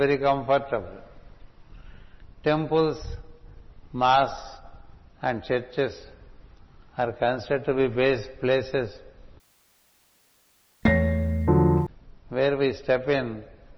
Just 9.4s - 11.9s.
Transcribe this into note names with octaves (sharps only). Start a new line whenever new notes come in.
E2 A3 C#5 A#6 C7
D3 F3 F#3